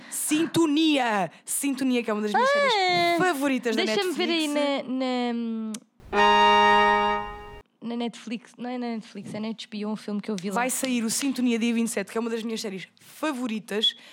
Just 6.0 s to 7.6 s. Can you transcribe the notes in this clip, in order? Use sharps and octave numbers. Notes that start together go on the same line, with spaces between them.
G#3 A#5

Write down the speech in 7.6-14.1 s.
na Netflix, não é na Netflix, é na HBO, um filme que eu vi lá. Vai sair o Sintonia dia 27, que é uma das minhas séries favoritas.